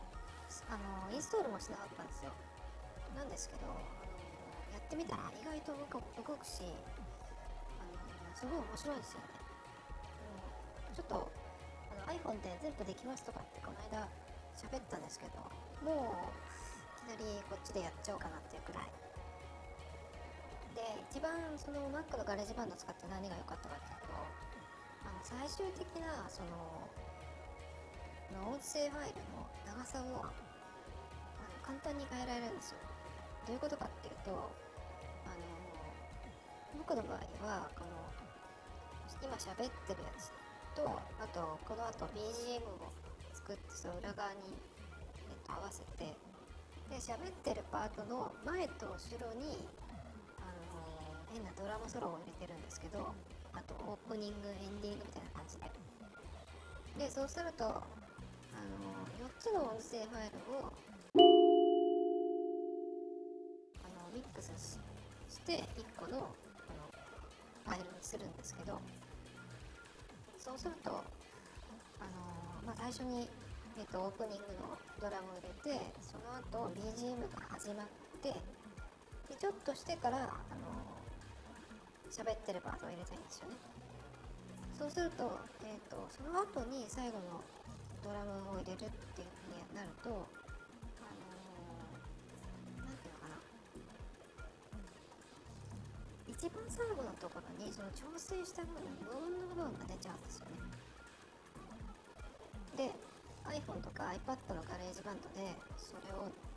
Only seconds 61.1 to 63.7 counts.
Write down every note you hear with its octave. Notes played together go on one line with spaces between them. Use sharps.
D4 F4 F#4 G#4 F5 F#7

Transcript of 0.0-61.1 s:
のインストールもしなかったんですよ。なんですけどあのやってみたら意外と動くしすごい面白いですよね、うん、ちょっと あの iPhone で全部できますとかってこの間 喋ったんですけどもういきなりこっちでやっちゃおうかなっていうくらい。で一番その Mac の GarageBand 使って何が良かったかっていうと あの最終的なその音声ファイルの長さをあの簡単に変えられるんですよ。どういうことかっていうとあの僕の場合はこの今喋ってるやつと あとこの後 BGM を 作ってその裏側に、えっと、合わせてで喋ってるパートの前と後ろにあの変なドラムソロを入れてるんですけどあとオープニングエンディングみたいな感じで。でそうするとあの4つの音声ファイルをあの